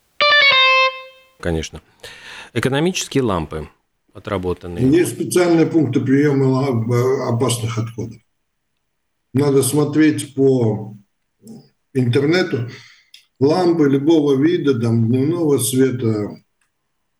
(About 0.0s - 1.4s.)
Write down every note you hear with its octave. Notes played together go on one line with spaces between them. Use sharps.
D5
D5
C#5
C5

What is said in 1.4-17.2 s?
конечно. Экономические лампы отработанные. Есть специальные пункты приема опасных отходов. Надо смотреть по интернету. Лампы любого вида, там, дневного света